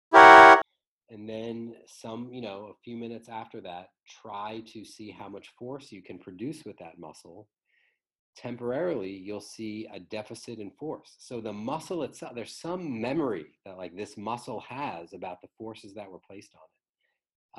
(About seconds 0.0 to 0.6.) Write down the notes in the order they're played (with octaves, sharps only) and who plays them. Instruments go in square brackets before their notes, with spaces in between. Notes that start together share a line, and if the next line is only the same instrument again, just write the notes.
[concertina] E4 G4 A#4 C#5 F#5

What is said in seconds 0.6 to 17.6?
And then some you know a few minutes after that try to see how much force you can produce with that muscle. Temporarily you'll see a deficit in force. So the muscle itself there's some memory that like this muscle has about the forces that were placed on it.